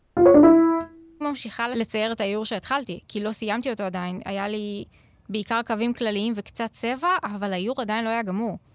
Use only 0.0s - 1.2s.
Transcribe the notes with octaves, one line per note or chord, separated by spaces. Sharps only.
F4
C#5
D4
E4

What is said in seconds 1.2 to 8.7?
ממשיכה לצייר את האיור שהתחלתי, כי לא סיימתי אותו עדיין. היה לי בעיקר קווים כלליים וקצת צבע, אבל האיור עדיין לא היה גמור.